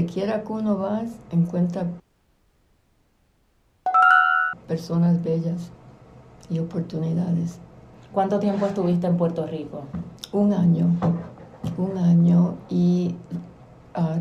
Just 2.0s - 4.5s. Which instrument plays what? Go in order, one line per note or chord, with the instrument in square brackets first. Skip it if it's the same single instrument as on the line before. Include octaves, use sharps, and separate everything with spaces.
[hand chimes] F#5
E6
F6
F#6